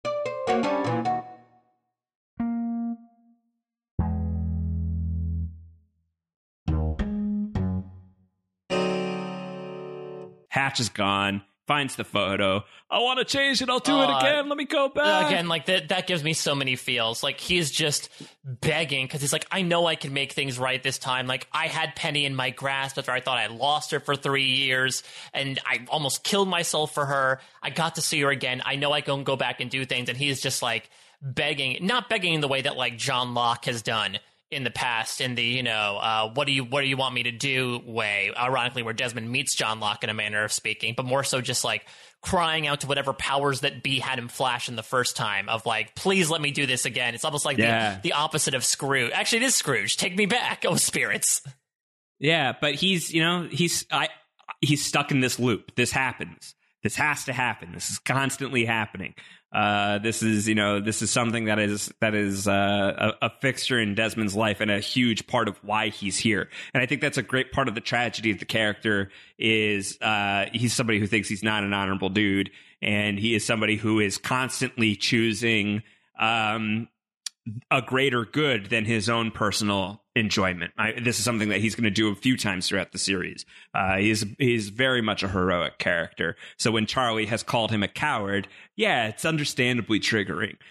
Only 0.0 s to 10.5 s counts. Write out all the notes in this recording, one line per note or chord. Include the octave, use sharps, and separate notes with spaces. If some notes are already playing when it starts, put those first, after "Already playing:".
D5
C5
A#3 F#4 C#5
G3 C#4 D4
A#2 E3
D#2 F#4
A#3
E2 G#3
D#2
G#3
F#2
D3 F#3 C4 D#4